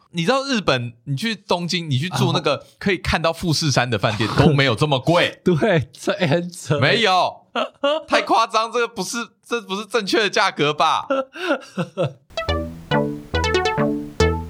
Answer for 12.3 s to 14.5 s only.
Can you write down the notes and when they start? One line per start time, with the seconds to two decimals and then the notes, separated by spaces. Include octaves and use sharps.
12.37 E5
12.48 E2 D5
12.91 D3 A3 D4 B4
13.34 E2 B4
13.44 A4
13.54 F#4
13.65 A4
13.78 D3 A3 D4
14.20 E2 A4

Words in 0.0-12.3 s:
你知道日本，你去东京，你去住那个可以看到富士山的饭店 都没有这么贵， 对，这很扯，没有。太夸张，这个不是，这不是正确的价格吧？